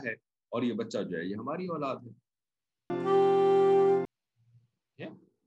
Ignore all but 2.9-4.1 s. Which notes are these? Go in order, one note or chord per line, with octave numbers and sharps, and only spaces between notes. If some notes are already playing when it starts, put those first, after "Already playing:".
Already playing: C3 F3 D4 F4
G4